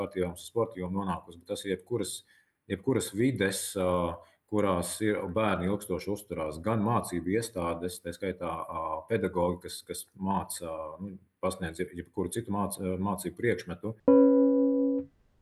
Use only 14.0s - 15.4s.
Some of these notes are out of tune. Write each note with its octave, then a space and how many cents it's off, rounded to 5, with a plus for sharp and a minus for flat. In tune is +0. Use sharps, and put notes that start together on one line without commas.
C#4 -15 B4 +0